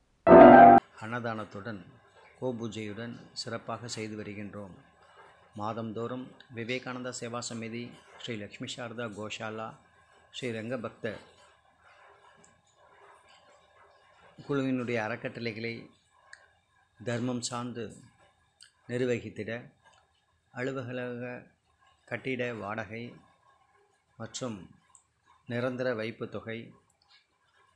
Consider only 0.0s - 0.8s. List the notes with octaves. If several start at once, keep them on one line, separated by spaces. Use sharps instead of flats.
F2 C3 F3 B3 D4 E5
F5
G5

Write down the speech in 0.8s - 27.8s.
அன்னதானத்துடன் கோபூஜையுடன் சிறப்பாக செய்து வருகின்றோம். மாதந்தோறும் விவேகானந்தா சேவா சமிதி ஸ்ரீ லக்ஷ்மி சாரதா கோஷாலா ஸ்ரீ ரங்கபக்த குழுவினுடைய அறக்கட்டளைகளை தர்மம் சார்ந்து நிர்வகித்திட அலுவலக கட்டிட வாடகை மற்றும் நிரந்தர வைப்பு தொகை